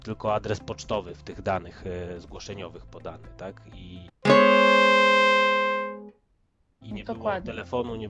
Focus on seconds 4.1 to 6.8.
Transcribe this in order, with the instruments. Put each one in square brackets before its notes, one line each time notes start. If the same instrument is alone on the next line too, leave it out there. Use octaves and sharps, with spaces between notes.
[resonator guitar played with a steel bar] G#3 B3 C#5 [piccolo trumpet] C5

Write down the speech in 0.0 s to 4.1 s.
tylko adres pocztowy w tych danych zgłoszeniowych podany, tak? I,